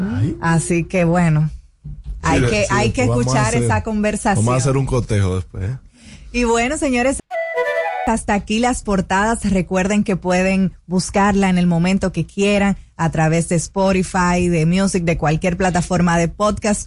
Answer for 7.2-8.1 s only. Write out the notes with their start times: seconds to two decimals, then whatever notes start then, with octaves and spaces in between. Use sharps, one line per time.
7.31 F#5
7.34 E5
7.55 B4
7.64 D5
7.75 E5
7.83 G#5
7.88 F#5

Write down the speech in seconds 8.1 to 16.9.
hasta aquí las portadas. Recuerden que pueden buscarla en el momento que quieran a través de Spotify, de Music, de cualquier plataforma de podcast,